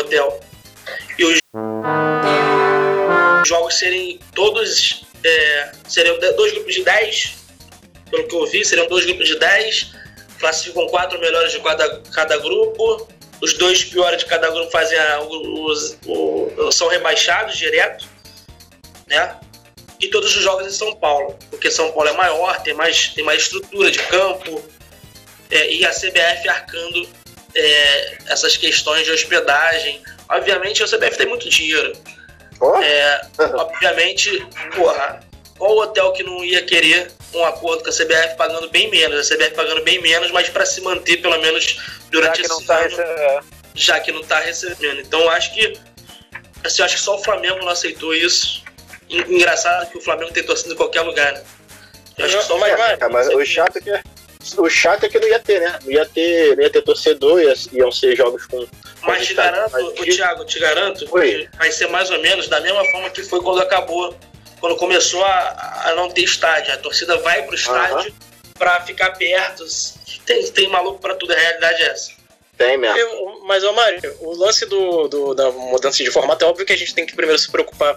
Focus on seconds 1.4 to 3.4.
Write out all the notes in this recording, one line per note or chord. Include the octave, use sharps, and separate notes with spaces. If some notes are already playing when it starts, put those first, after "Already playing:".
A2
D#3 B3
G2 D3 G3 A3
F3 F4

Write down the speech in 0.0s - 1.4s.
hotel. E os